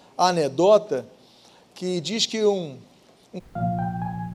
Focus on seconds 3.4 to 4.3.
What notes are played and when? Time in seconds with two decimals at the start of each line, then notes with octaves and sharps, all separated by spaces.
3.55 C2 A#2 F3 F5
3.79 G5
4.02 G#5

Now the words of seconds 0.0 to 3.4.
anedota que diz que um, um